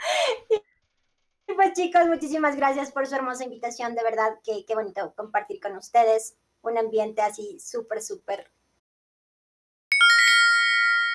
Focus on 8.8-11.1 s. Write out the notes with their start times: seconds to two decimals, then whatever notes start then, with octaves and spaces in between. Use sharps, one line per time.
9.92 C#7
10.01 F6
10.10 A#6
10.19 B6
10.28 C#7